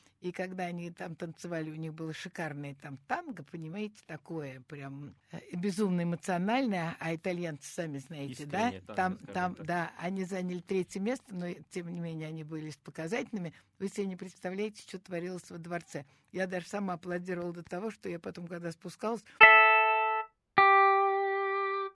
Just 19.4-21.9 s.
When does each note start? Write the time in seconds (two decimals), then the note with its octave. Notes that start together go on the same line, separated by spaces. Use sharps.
19.41 A4 E5
20.58 G4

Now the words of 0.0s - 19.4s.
и когда они там танцевали, у них было шикарное там танго, понимаете, такое прям э, безумно эмоциональное, а итальянцы сами знаете, Искренне, да? танго, Там, там, так. да, они заняли третье место, но тем не менее они были показательными. Вы себе не представляете, что творилось во дворце. Я даже сама аплодировала до того, что я потом, когда спускалась,